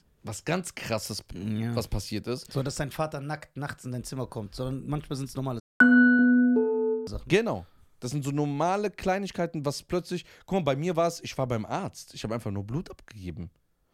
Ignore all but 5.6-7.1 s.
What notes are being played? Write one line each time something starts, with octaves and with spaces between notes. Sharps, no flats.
B3 F#6
B3
A4